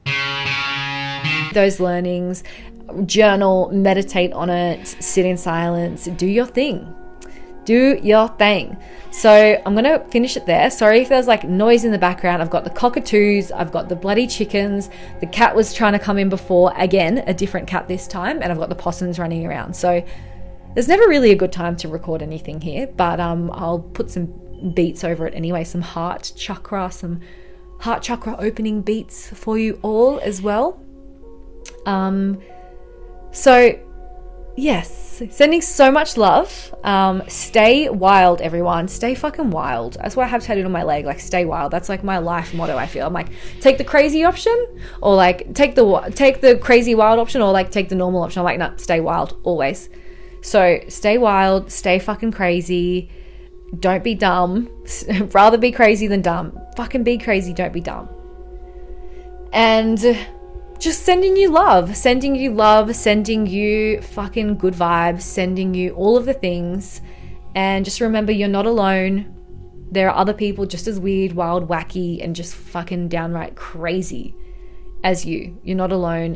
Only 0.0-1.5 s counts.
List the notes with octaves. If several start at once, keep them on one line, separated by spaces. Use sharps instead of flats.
C#3
C#3
D#3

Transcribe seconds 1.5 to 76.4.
those learnings, journal, meditate on it, sit in silence, do your thing. Do your thing. So I'm gonna finish it there. Sorry if there's like noise in the background. I've got the cockatoos, I've got the bloody chickens. The cat was trying to come in before, again, a different cat this time, and I've got the possums running around. So there's never really a good time to record anything here, but um, I'll put some beats over it anyway, some heart chakra, some heart chakra opening beats for you all as well. Um, so, yes, sending so much love. Um, stay wild, everyone. Stay fucking wild. That's why I have tattooed on my leg, like stay wild. That's like my life motto. I feel I'm like take the crazy option, or like take the take the crazy wild option, or like take the normal option. I'm like, no, nah, stay wild always. So stay wild, stay fucking crazy don't be dumb. Rather be crazy than dumb. Fucking be crazy, don't be dumb. And just sending you love, sending you love, sending you fucking good vibes, sending you all of the things. And just remember, you're not alone. There are other people just as weird, wild, wacky, and just fucking downright crazy as you. You're not alone.